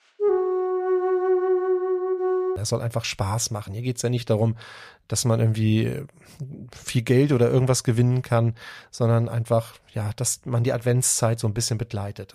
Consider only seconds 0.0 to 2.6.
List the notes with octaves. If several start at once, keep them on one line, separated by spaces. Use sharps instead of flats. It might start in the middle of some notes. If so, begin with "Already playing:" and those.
G#4
F#4
F#4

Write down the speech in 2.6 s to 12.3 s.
Er soll einfach Spaß machen. Hier geht's ja nicht darum, dass man irgendwie viel Geld oder irgendwas gewinnen kann, sondern einfach, ja, dass man die Adventszeit so ein bisschen begleitet.